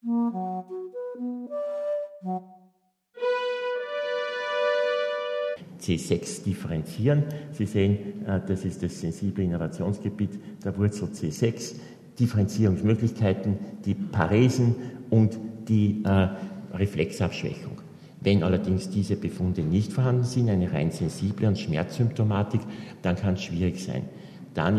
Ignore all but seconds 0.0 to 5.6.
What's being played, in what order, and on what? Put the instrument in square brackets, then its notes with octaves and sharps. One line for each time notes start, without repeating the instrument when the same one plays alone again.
[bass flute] A#3
F#3
F#4
B4
B3
D5
F#3
[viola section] B4
B4 D5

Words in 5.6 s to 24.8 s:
C6 differenzieren. Sie sehen, äh, das ist das sensible Innervationsgebiet der Wurzel C6. Differenzierungsmöglichkeiten, die Paresen und die äh, Reflexabschwächung. Wenn allerdings diese Befunde nicht vorhanden sind, eine rein sensible und Schmerzsymptomatik, dann kann es schwierig sein. Dann